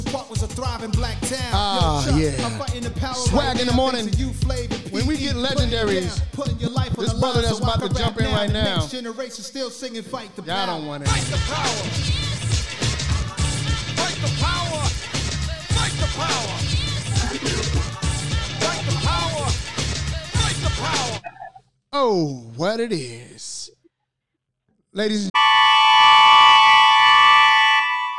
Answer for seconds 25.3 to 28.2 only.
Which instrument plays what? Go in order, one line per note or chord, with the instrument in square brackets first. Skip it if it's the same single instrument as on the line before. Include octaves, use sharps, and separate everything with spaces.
[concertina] A5 B5 C#6 D6